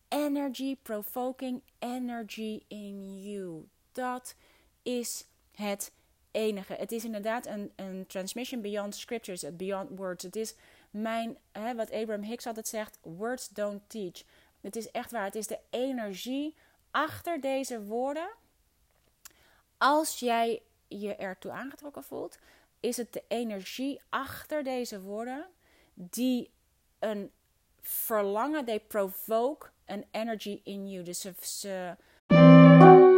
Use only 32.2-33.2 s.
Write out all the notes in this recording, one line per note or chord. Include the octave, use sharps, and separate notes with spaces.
E3 C4 D5
F#4 F#5 G5